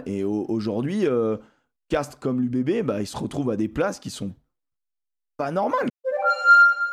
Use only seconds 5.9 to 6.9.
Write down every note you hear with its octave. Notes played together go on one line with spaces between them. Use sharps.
C5
D5
G5
F6